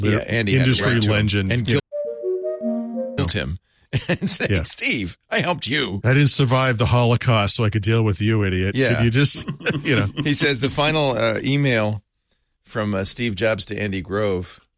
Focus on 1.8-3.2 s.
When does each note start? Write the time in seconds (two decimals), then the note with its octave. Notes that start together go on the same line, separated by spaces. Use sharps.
1.93 D5
2.06 A#4
2.22 F#4
2.43 D#5
2.62 A#3
2.95 C5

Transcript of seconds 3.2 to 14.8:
guilt him and say. "Steve, I helped you." I didn't survive the Holocaust, so I could deal with you, idiot. Yeah. Could you just, you know, He says the final uh, email from uh, Steve Jobs to Andy Grove.